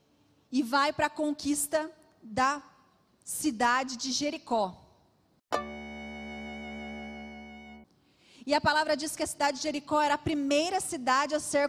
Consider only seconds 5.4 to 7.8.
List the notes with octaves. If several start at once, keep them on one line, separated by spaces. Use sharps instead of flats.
D2 F#4 D5 F#5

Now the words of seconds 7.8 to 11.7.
E a palavra diz que a cidade de Jericó era a primeira cidade a ser